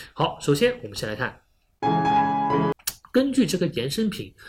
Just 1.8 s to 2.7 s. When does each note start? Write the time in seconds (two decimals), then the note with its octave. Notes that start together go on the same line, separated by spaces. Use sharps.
1.82 C#3 E3 G#3 G#5
2.05 G#5
2.16 B5
2.50 C#3 E3 G#3 B5